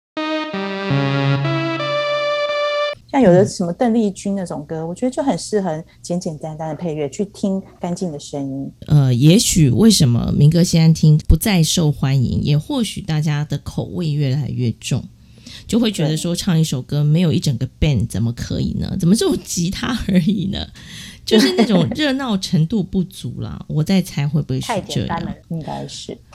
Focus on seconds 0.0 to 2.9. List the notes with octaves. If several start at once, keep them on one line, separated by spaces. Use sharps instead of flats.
D#4
G3
C#3
E4
D5
D5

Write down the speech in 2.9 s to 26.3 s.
像有的什么邓丽君那种歌，我觉得就很适合简简单单的配乐去听干净的声音。呃，也许为什么民歌现在听不再受欢迎，也或许大家的口味越来越重，就会觉得说唱一首歌没有一整个 band 怎么可以呢？怎么只有吉他而已呢？就是那种热闹程度不足啦。我在猜会不会是这样。应该是